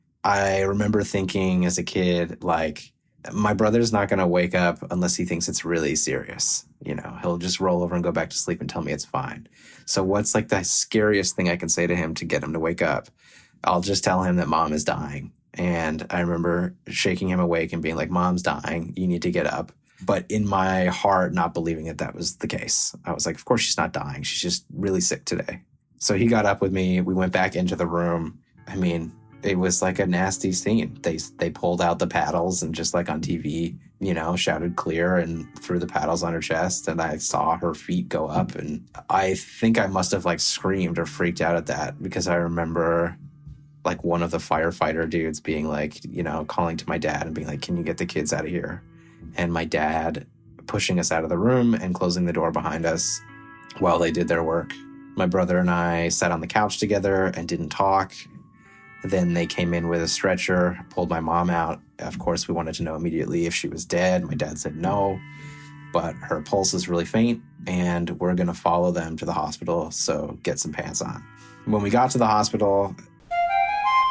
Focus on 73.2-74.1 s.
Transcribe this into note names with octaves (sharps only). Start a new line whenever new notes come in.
F5
G5
G#5
C6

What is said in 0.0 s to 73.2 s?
I remember thinking as a kid, like, my brother's not going to wake up unless he thinks it's really serious. You know, he'll just roll over and go back to sleep and tell me it's fine. So, what's like the scariest thing I can say to him to get him to wake up? I'll just tell him that mom is dying. And I remember shaking him awake and being like, Mom's dying. You need to get up. But in my heart, not believing that that was the case. I was like, Of course, she's not dying. She's just really sick today. So he got up with me. We went back into the room. I mean, it was like a nasty scene. They they pulled out the paddles and just like on TV, you know, shouted clear and threw the paddles on her chest and I saw her feet go up and I think I must have like screamed or freaked out at that because I remember like one of the firefighter dudes being like, you know, calling to my dad and being like, "Can you get the kids out of here?" And my dad pushing us out of the room and closing the door behind us while they did their work. My brother and I sat on the couch together and didn't talk then they came in with a stretcher, pulled my mom out. Of course, we wanted to know immediately if she was dead. My dad said no, but her pulse is really faint, and we're going to follow them to the hospital. So get some pants on. When we got to the hospital,